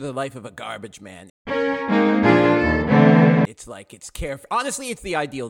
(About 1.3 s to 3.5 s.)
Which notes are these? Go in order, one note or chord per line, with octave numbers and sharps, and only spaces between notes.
C#4 A#4
G#3 A#3 C4 D#4
A#2 F3 D4 F4 G#4
D#2 A4
B2 D3 E3 A3 B3 C4